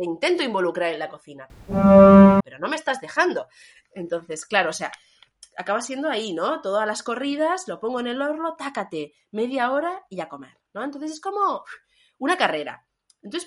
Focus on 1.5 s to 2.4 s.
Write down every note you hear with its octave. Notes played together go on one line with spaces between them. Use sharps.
G3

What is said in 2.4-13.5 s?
pero no me estás dejando. Entonces, claro, o sea, acaba siendo ahí, ¿no? Todas las corridas, lo pongo en el horno, tácate, media hora y a comer, ¿no? Entonces es como una carrera. Entonces